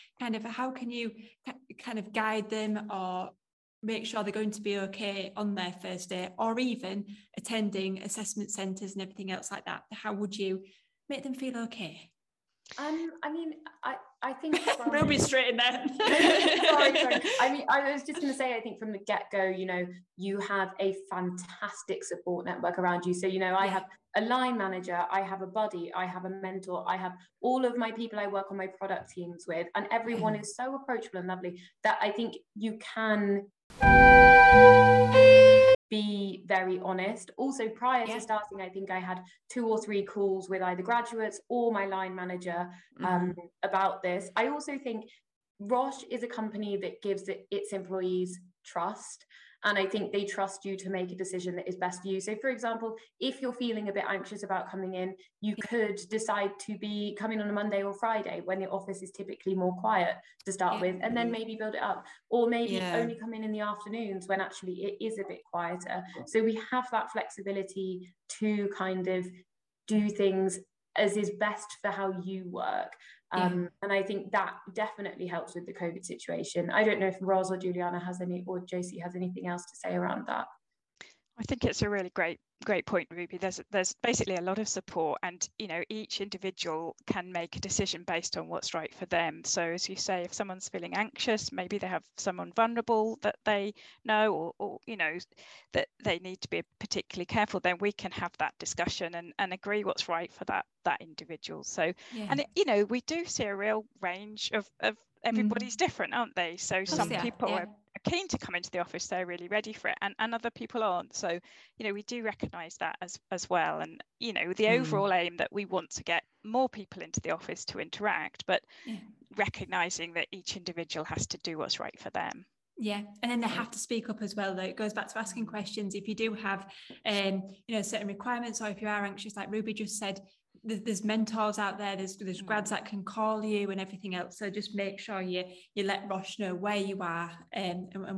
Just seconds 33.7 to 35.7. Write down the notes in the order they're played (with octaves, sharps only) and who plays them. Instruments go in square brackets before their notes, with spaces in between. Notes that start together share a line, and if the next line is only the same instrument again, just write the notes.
[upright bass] D1 A1 [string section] B4 [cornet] G5
[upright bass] A2
[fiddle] C5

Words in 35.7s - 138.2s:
be very honest. Also, prior yeah. to starting, I think I had two or three calls with either graduates or my line manager um, mm-hmm. about this. I also think Roche is a company that gives it, its employees trust. And I think they trust you to make a decision that is best for you. So, for example, if you're feeling a bit anxious about coming in, you could decide to be coming on a Monday or Friday when the office is typically more quiet to start yeah. with, and then maybe build it up. Or maybe yeah. only come in in the afternoons when actually it is a bit quieter. So, we have that flexibility to kind of do things as is best for how you work. Um, yeah. And I think that definitely helps with the COVID situation. I don't know if Ros or Juliana has any, or Josie has anything else to say around that. I think it's a really great great point ruby there's there's basically a lot of support and you know each individual can make a decision based on what's right for them so as you say if someone's feeling anxious maybe they have someone vulnerable that they know or, or you know that they need to be particularly careful then we can have that discussion and, and agree what's right for that that individual so yeah. and it, you know we do see a real range of of everybody's mm. different aren't they so some yeah, people yeah. are keen to come into the office they're really ready for it and, and other people aren't so you know we do recognize that as as well and you know the mm. overall aim that we want to get more people into the office to interact but yeah. recognizing that each individual has to do what's right for them yeah, and then they have to speak up as well. Though it goes back to asking questions. If you do have, um, you know, certain requirements, or if you are anxious, like Ruby just said, there's mentors out there. There's there's mm. grads that can call you and everything else. So just make sure you you let Roche know where you are um, and, and